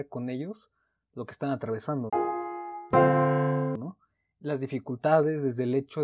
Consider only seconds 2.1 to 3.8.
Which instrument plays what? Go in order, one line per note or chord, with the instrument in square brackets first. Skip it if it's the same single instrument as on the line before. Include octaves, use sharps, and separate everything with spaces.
[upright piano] F4 G#4
[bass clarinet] D3 [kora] C4 [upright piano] F4 F5